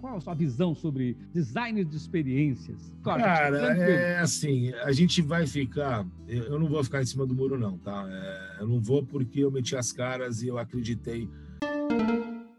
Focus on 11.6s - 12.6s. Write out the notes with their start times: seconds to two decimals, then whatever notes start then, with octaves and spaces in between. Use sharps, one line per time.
11.62 D4
11.90 A#3
11.99 A3
12.08 A#3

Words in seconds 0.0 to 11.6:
Qual a sua visão sobre design de experiências? Claro, Cara, é assim, a gente vai ficar. Eu não vou ficar em cima do muro, não, tá? É, eu não vou porque eu meti as caras e eu acreditei